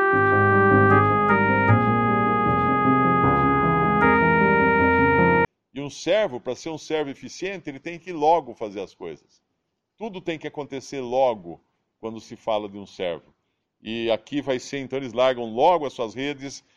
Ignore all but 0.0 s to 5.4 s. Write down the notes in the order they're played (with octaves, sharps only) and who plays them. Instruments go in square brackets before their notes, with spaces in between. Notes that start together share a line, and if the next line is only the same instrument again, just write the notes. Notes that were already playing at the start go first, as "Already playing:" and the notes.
Already playing: [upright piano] F4 [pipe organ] G4
[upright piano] G#1
G#2
G3
G#1
[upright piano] G#1 [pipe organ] G#4
[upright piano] G#2
[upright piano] G3 [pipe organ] A#4
[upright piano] C4
[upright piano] A#1 [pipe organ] G#4
[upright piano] A#2
G3
A#3
F1
F2
C3
F3
C#2
C#3
E3
G#3
[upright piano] F2 [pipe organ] A#4
[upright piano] E3
G3
F2
F2
C#3
F3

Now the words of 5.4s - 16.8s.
E um servo, para ser um servo eficiente, ele tem que logo fazer as coisas. Tudo tem que acontecer logo quando se fala de um servo. E aqui vai ser, então, eles largam logo as suas redes.